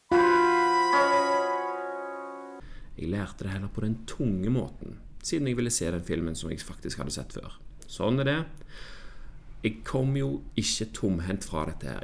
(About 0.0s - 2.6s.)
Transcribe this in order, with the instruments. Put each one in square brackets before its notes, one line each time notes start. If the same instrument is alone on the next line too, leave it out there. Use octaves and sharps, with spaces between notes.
[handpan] F4 [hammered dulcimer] F#4 B4 C5 [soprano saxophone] B5
[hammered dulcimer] C#4 C#5 D#5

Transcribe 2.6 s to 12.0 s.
Jeg lærte det heller på den tunge måten, siden jeg ville se den filmen som jeg faktisk hadde sett før. Sånn er det. Jeg kom jo ikke tomhendt fra dette her.